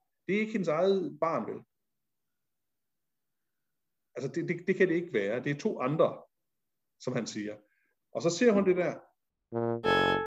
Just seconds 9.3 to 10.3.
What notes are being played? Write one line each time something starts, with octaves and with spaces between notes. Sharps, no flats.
A#2
F#1 A4 G#5